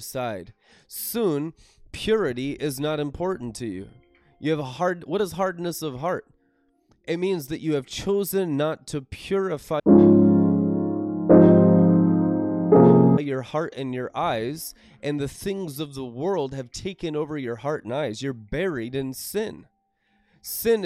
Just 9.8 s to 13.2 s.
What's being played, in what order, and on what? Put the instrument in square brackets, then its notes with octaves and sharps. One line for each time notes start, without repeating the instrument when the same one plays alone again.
[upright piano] G#2 F3 G#3 C#4 F4
G#2 F3 C4 D#4 G4
C3 F3 A#3 C#4 G#4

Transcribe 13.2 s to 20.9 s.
your heart and your eyes, and the things of the world have taken over your heart and eyes. You're buried in sin. Sin